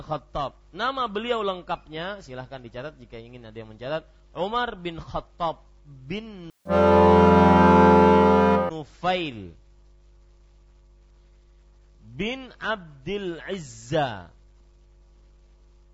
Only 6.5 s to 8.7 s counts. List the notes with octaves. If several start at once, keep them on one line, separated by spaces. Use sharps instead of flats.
F2 F3 G3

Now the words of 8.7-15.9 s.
Nufail bin Abdul Izza